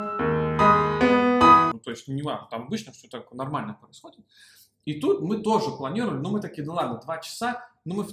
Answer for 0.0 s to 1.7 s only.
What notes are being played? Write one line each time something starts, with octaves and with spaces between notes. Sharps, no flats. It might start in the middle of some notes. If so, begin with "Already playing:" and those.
Already playing: G#3 E6
D#2
G#3 B5 D#6
B3
E3 B5 D#6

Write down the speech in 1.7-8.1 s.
Ну, то есть не важно, там обычно все так нормально происходит. И тут мы тоже планировали, ну мы такие, да ладно, 2 часа, ну мы в